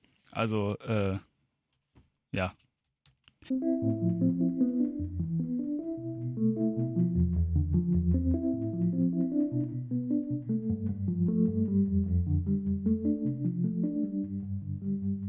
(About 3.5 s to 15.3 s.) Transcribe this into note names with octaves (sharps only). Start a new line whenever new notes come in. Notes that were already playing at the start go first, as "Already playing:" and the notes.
Already playing: C4
E4
A2
F3
C4
E4
B3
D4
F2
E3
B3
D4
E4
B2
B2
A3
E4
B2
F3
E2
E2
D3
F3
E2
C4
E4
A2
F3
C4
E4
D4
B2
B2
B3
D4
B2
A3
G2
G2
F3
A3
G2
G3
F2
F2
D3
G3
F2
A3
D4
C3
F3
A3
D4
G3
G2
G2
D3
G3
G2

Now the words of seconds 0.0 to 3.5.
Also, äh, ja.